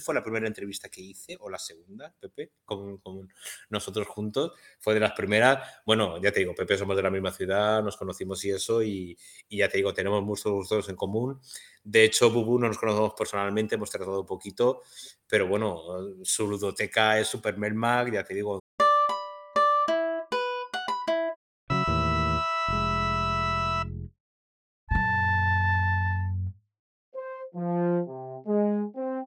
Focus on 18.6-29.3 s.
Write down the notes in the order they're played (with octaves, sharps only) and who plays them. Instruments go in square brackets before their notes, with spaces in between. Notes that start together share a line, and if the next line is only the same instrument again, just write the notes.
[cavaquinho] D5
B5
D5
E4
B4
F#5
B5
E4
[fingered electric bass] C#3 F3 F#3 [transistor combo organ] E5 B5 E6
[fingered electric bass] D#2 A2 E3
F1 G#3
[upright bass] F#2 A#2 [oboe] A5
[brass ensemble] C5
F3
C3
G#3
C4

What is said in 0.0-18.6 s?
fue la primera entrevista que hice o la segunda, Pepe, con, nosotros juntos. Fue de las primeras. Bueno, ya te digo, Pepe, somos de la misma ciudad, nos conocimos y eso, y, y ya te digo, tenemos muchos gustos en común. De hecho, Bubu no nos conocemos personalmente, hemos tratado un poquito, pero bueno, su ludoteca es Super Melmac, ya te digo,